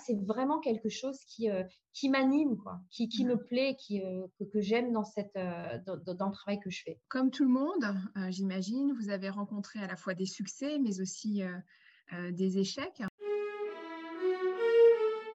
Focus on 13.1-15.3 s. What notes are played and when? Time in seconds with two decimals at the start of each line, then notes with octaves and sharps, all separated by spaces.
13.23 G#4
13.69 E4
14.17 F#4
14.59 A#4
14.95 A4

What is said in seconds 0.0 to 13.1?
C'est vraiment quelque chose qui, euh, qui m'anime, quoi, qui, qui me plaît, qui, que, que j'aime dans, cette, dans, dans, le travail que je fais. Comme tout le monde, j'imagine, vous avez rencontré à la fois des succès, mais aussi des échecs.